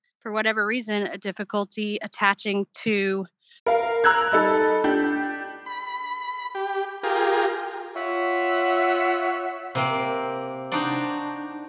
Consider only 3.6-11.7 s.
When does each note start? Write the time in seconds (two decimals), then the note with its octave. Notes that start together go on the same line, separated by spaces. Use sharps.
3.66 A#4 F5
4.04 A#5 E6 F#6 G#6
4.32 G3 D#4 A4
4.84 D4 G4 G6
5.66 B5
6.55 G4
7.03 F4 G4 G#4 A#4
7.95 F4 C#5 E5 F#5
9.75 C3 A#3 C4
10.72 D4 D#4 F#4 C5 D5